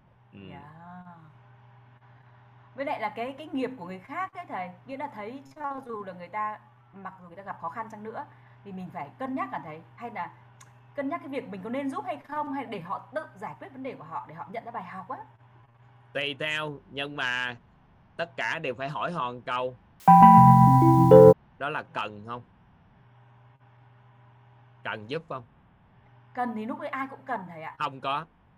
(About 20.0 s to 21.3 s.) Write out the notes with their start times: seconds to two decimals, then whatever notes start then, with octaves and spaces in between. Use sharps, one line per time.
20.08 F3 G5 B5
20.22 A3 G5 B5
20.37 C3
20.52 C3
20.67 C4
20.82 E4
20.97 F3
21.11 F3 A4 C5